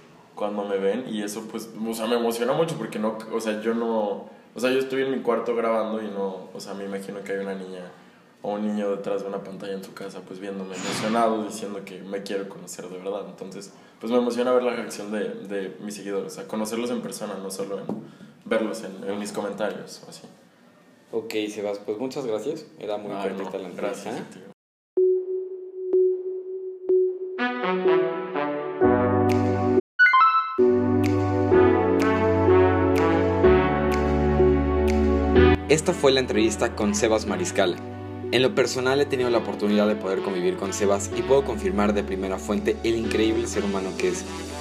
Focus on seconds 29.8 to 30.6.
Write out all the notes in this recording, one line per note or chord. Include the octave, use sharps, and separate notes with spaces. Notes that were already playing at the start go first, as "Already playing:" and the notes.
F#6
C7
C6
E6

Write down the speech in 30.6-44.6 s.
Esta fue la entrevista con Sebas Mariscal. En lo personal he tenido la oportunidad de poder convivir con Sebas y puedo confirmar de primera fuente el increíble ser humano que es.